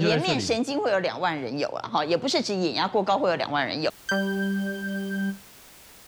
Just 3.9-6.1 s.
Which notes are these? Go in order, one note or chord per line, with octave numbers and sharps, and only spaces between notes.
G3 G6